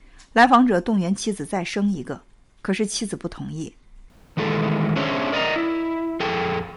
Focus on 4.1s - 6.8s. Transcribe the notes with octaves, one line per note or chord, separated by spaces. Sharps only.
D#3 E3 G#3 A3 A4
C#4 D4 G#4 C5 C#5 E5
A#4 D5 D#5 A5 A#5
E4
F2 G#4 A4 G5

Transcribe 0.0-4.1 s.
来访者动员妻子再生一个，可是妻子不同意，